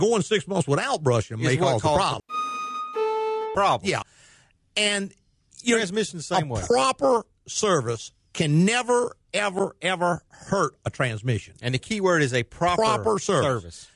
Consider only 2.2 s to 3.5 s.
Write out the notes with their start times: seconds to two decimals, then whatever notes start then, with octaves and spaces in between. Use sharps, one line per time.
2.31 D#6
2.94 A4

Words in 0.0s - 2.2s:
Going six months without brushing may cause a problem.